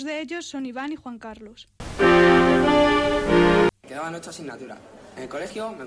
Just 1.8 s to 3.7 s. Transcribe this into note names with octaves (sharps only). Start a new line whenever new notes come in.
F3 C4 G4 D5
D4 G#4 D5
F3 G#3 D4 F4 A#4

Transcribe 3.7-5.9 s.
Quedaban ocho asignaturas. En el colegio me